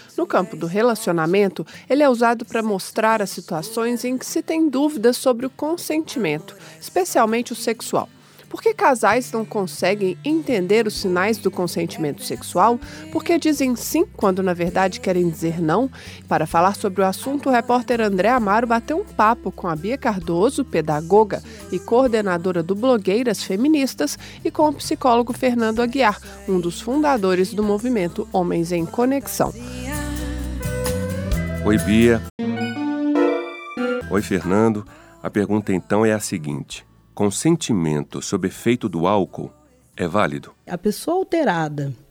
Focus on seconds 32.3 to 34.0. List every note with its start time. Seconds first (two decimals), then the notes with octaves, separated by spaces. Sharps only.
32.39 A2 A#3
32.56 F#5 D#7
32.76 D4
33.15 D4 F4 A#4 B4 E5
33.28 D6
33.77 B3 C4 F6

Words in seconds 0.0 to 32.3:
No campo do relacionamento, ele é usado para mostrar as situações em que se tem dúvidas sobre o consentimento, especialmente o sexual. Por que casais não conseguem entender os sinais do consentimento sexual? Porque dizem sim quando na verdade querem dizer não? Para falar sobre o assunto, o repórter André Amaro bateu um papo com a Bia Cardoso, pedagoga e coordenadora do Blogueiras Feministas, e com o psicólogo Fernando Aguiar, um dos fundadores do movimento Homens em Conexão. Oi, Bia.